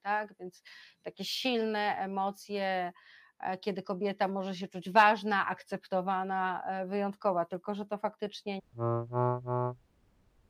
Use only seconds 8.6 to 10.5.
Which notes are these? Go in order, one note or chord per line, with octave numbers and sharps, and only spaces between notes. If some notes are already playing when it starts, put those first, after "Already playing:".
A#2
B2
B2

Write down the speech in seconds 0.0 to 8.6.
tak? Więc takie silne emocje, e, kiedy kobieta może się czuć ważna, akceptowana, e, wyjątkowa, tylko że to faktycznie